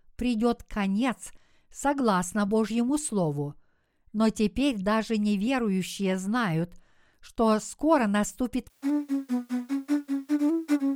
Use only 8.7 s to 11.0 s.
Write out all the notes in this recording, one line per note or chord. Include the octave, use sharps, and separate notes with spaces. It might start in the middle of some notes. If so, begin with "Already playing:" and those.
C#4
D4
C#4
B3
B3
C#4
D4
C#4
D4
D4
E4
D4
C#4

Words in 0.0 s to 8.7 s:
придет конец согласно Божьему Слову. Но теперь даже неверующие знают, что скоро наступит